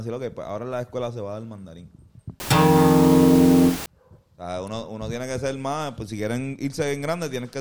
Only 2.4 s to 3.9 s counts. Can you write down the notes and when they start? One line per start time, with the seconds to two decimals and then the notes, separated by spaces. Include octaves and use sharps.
2.50 F2 D#3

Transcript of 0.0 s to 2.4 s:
decir, ok, pues ahora la escuela se va dar mandarín.